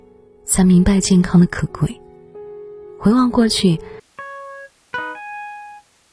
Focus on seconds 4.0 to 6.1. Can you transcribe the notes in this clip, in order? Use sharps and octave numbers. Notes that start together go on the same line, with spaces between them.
C#5
D#4 B4
G#5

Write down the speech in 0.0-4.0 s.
才明白健康的可贵。回望过去，